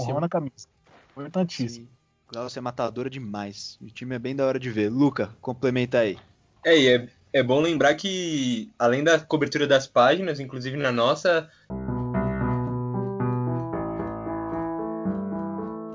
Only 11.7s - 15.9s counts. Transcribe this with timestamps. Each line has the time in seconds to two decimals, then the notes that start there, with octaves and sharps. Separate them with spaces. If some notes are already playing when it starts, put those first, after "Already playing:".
Already playing: C2
11.88 B2
12.14 C2
12.41 B2
12.67 B2
12.94 G3
13.20 B2
13.47 E3
13.73 A1
13.99 A1
14.26 E3
14.52 E3
14.79 A3
15.05 G2
15.32 E3
15.58 A3